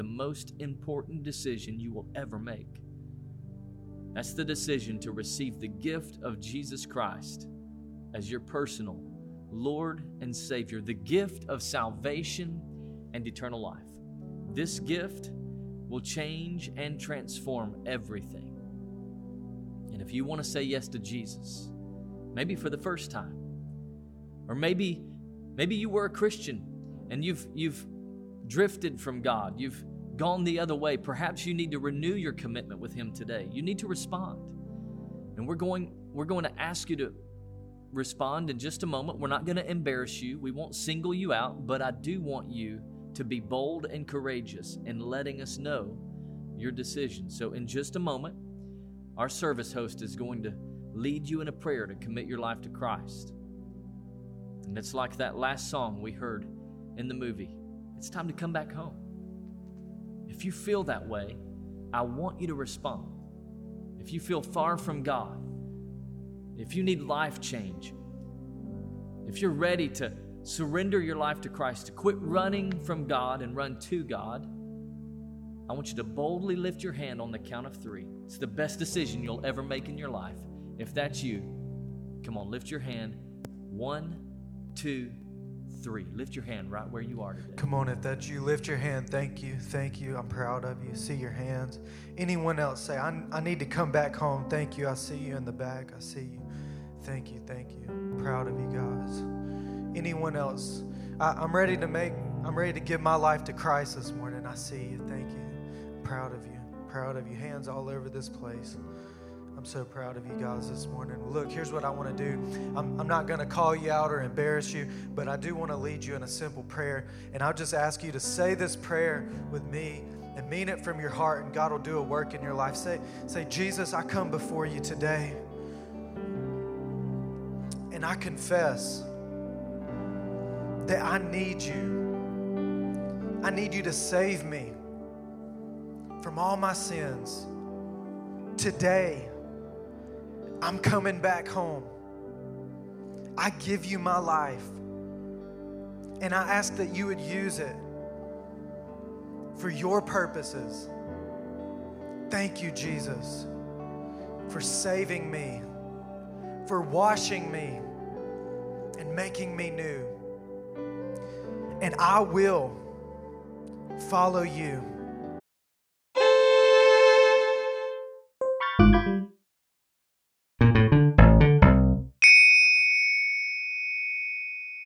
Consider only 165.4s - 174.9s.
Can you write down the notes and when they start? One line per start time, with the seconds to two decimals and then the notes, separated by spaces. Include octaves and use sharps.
166.16 A4 C5
168.41 C5
168.60 B5 C#6 F6 G6 A6
168.79 G1 G#2 F4 D6 F#6
168.93 F4 B5 D6 G6 G#6
169.06 G3
170.61 A#2
170.75 A2
170.92 D3
171.18 A1
171.40 D3
171.62 C2
172.22 C#7 D#7